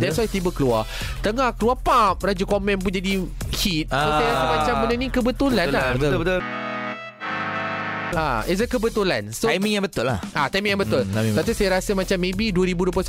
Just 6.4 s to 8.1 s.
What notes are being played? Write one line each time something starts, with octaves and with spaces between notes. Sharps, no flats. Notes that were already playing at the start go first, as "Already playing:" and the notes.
Already playing: B2 G#3 B3 D#4
E5
E5
G#2 D#3 F#3 A3 C4 E5
E5